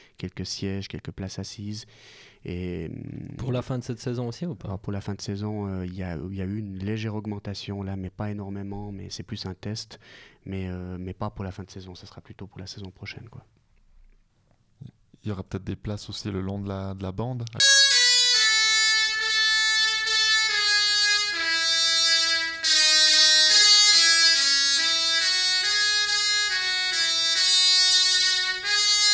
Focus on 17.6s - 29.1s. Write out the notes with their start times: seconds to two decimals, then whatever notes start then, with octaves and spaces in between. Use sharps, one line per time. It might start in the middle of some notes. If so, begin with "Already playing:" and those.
Already playing: C#5
17.91 B4
18.34 A4
19.20 A4
20.06 A4
20.49 G#4
21.34 E4
22.64 D#4
23.07 D#4
23.50 G#4
23.93 E4
24.35 C#4
24.78 E4
25.21 F#4
25.64 G#4
26.07 G#4
26.50 F#4
26.92 E4
27.36 F#4
28.65 G#4